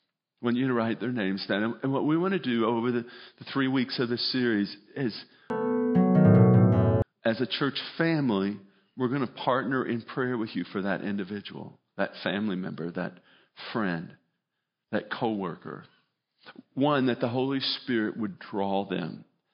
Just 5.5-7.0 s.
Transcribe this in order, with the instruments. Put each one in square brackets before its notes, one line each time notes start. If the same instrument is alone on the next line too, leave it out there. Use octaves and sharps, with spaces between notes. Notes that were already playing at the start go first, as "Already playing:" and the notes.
Already playing: [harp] A3 B3
F#3
D#3
A2
B2
A2
F#2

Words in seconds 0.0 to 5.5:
I want you to write their names down. And what we want to do over the, the three weeks of this series is